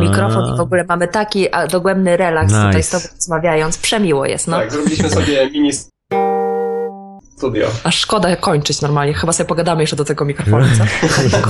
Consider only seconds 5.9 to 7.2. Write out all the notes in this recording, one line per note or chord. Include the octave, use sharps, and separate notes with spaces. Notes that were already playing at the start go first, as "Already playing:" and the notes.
G3 A#4